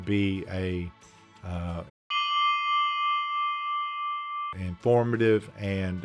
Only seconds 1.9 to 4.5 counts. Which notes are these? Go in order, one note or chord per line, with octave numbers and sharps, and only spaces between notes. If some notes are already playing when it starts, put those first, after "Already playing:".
D6 C7 D#7 F#7 G7